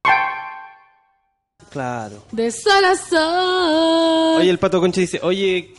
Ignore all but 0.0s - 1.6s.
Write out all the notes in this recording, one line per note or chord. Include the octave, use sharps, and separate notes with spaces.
G5 A5 C6 C#6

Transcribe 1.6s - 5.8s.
Claro. De sol a sol. Oye, el Pato Concha dice, oye,